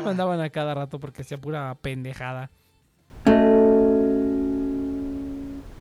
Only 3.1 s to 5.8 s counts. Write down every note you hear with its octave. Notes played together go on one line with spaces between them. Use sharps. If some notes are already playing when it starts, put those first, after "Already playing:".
A3 C#4 F#4 D#5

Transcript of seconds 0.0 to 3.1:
mandaban a cada rato porque hacía pura pendejada.